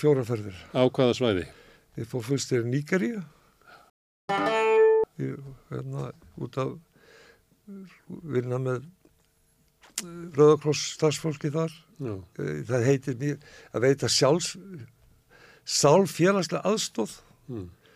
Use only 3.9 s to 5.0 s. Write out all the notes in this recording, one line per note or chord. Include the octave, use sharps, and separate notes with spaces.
G3
G2
A3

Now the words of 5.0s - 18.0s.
hérna, út af vinna með Rauðakross starfsfólki þar. Já, Eh, Það heitir mér að veita sjálfs, sálfélagslega aðstóð. mm,